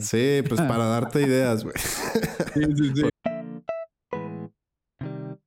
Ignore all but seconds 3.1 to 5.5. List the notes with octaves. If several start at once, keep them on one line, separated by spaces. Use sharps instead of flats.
D3 F3 A#3 E5
E5
A2 E3 G#3 B3 B4
C3 D#3 G3